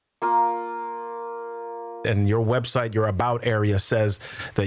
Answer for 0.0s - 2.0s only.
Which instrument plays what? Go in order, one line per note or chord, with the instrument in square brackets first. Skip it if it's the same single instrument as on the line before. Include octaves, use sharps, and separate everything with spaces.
[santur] A#3 F4 A#4